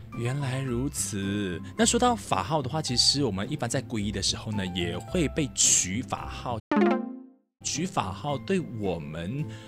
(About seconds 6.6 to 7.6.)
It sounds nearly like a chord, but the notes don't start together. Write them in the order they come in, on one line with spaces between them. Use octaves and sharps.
D4 G#3 F4 A#3 C4